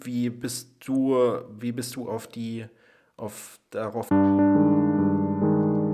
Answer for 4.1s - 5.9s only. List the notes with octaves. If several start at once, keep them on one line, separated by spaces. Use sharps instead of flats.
G2 D4
D4
D#3 G#3
G2
D#3 G#3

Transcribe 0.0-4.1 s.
Wie bist du, wie bist du auf die, auf darauf